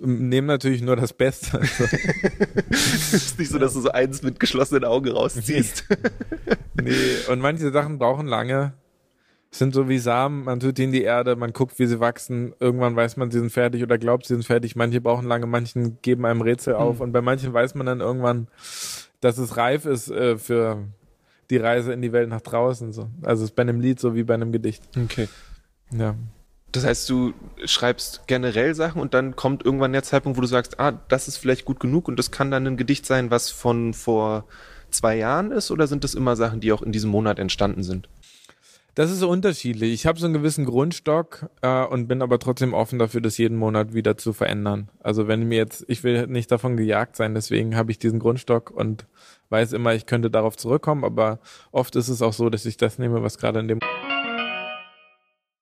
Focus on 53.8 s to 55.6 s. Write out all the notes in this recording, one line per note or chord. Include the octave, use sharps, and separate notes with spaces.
F#3 B4 D#5
C#4
C#5 F5
A#3 F5
D#5 F#5
F#3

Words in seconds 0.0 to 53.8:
nehme natürlich nur das Beste. Also. es ist nicht so, dass du so eins mit geschlossenen Augen rausziehst. nee, und manche Sachen brauchen lange. sind so wie Samen, man tut die in die Erde, man guckt, wie sie wachsen, irgendwann weiß man, sie sind fertig oder glaubt, sie sind fertig. Manche brauchen lange, manchen geben einem Rätsel auf Mhm. und bei manchen weiß man dann irgendwann, dass es reif ist äh, für die Reise in die Welt nach draußen. So. Also es ist bei einem Lied so wie bei einem Gedicht. Okay. Ja. Das heißt, du schreibst generell Sachen und dann kommt irgendwann der Zeitpunkt, wo du sagst, ah, das ist vielleicht gut genug und das kann dann ein Gedicht sein, was von vor zwei Jahren ist oder sind das immer Sachen, die auch in diesem Monat entstanden sind? Das ist so unterschiedlich. Ich habe so einen gewissen Grundstock äh, und bin aber trotzdem offen dafür, das jeden Monat wieder zu verändern. Also wenn mir jetzt, ich will nicht davon gejagt sein, deswegen habe ich diesen Grundstock und weiß immer, ich könnte darauf zurückkommen, aber oft ist es auch so, dass ich das nehme, was gerade in dem